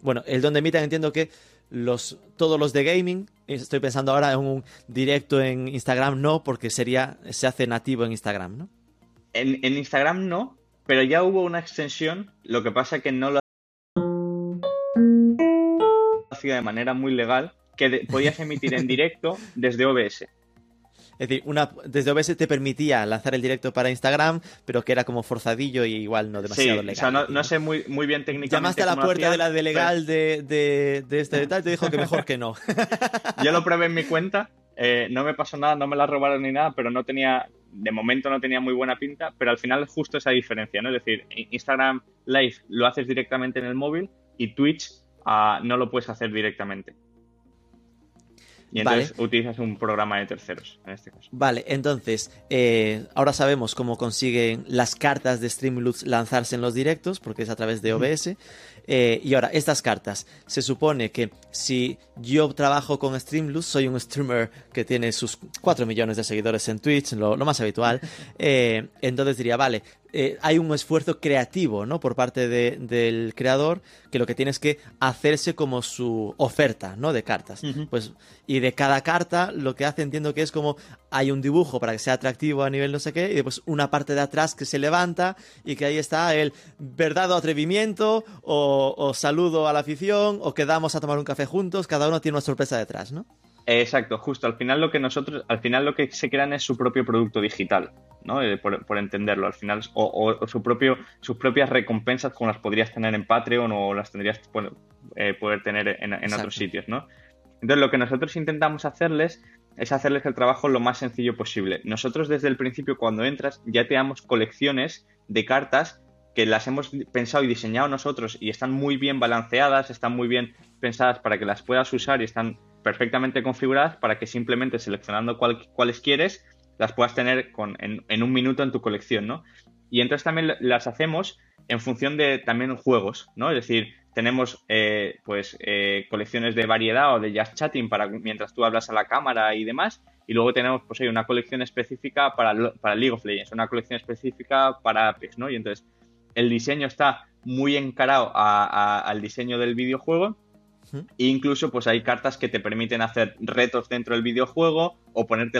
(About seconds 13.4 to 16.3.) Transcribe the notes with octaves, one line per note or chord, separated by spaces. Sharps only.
F3
C#5
A#3
E4
A4